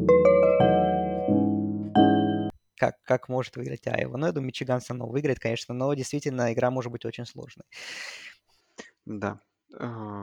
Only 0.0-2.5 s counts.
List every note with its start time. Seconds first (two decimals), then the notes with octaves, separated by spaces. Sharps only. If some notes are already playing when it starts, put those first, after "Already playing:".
Already playing: E2 D#3 F#3 A3
0.09 B4
0.25 C#5
0.43 D#5
0.60 E2 D#3 F#3 A3 F#5
1.28 G#2 E3 G#3 C#4
1.95 G#2 E3 G#3 C#4 F#5